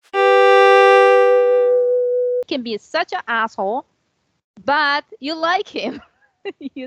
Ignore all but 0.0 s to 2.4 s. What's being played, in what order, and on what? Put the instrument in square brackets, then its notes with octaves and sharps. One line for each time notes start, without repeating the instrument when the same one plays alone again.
[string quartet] G4 [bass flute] B4